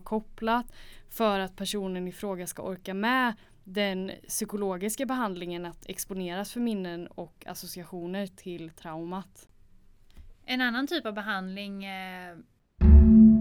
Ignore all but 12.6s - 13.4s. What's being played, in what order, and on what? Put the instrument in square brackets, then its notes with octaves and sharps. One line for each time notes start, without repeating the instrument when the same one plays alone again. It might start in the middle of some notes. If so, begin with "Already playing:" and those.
[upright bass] D2 A3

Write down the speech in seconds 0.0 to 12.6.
kopplat för att personen i fråga ska orka med den psykologiska behandlingen att exponeras för minnen och associationer till traumat. En annan typ av behandling eh,